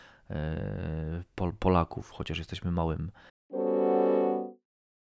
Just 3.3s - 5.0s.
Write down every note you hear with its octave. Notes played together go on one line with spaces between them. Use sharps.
G3 B3 C#4 F#4 A4 C5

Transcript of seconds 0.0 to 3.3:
e, Polaków, chociaż jesteśmy małym,